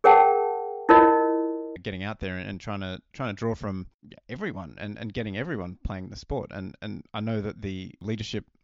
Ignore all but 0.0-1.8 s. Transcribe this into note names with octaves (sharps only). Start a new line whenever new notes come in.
G#4 A#4 C#5 F#5 G5 A5
E4 F4 A#4 C#5 D#5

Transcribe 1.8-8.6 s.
getting out there and, and, trying to trying to draw from everyone and, and getting everyone playing the sport. And and I know that the leadership